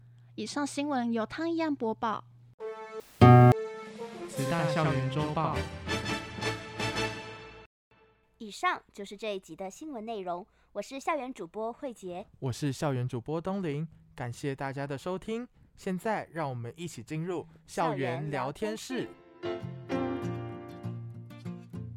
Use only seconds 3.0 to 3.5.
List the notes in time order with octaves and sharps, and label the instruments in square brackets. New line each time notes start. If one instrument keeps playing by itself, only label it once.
[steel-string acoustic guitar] B2